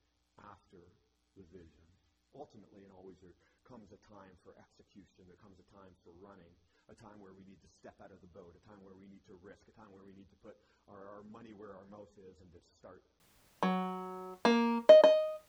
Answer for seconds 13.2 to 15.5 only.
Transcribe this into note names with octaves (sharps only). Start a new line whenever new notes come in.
F#3
A#3
D#5
D#5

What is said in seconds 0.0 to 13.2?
after the vision. Ultimately, and always, there comes a time for execution. There comes a time for running, a time where we need to step out of the boat, a time where we need to risk, a time where we need to put our, our money where our mouth is and to start